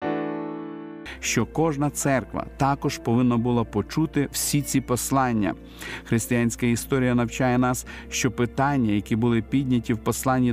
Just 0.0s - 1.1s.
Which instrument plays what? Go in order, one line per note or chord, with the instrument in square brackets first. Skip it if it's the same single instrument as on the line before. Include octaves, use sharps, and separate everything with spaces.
[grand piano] E3 A3 D4 F#4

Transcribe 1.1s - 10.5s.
що кожна церква також повинна була почути всі ці послання. Християнська історія навчає нас, що питання, які були підняті в посланні